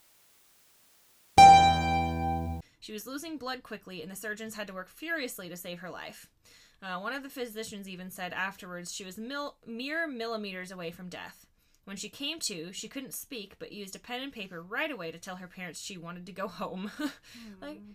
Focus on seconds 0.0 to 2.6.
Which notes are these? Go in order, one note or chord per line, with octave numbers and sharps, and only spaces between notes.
E2 G5